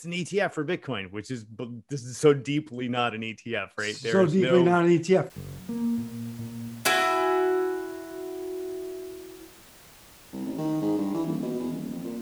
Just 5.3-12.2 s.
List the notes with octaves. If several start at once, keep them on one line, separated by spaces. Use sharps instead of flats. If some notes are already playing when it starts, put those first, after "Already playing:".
F#1
A#3
A#2
A#2
E4 F#4 G#5
C2
A1
D#3
G#2
G2
E3
D#1
B2
E2
D#1
F2
A#2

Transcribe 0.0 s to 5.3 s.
an ETF for Bitcoin, which is this is so deeply not an ETF, right? There's so deeply no, not an ETF.